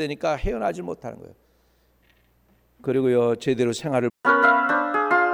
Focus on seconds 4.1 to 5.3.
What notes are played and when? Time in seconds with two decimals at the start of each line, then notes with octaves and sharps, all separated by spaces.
4.25 B3 C#4 A#4 B4
4.42 E5 F5 B5
4.69 D4 C5
4.94 G#4
5.11 F4 C6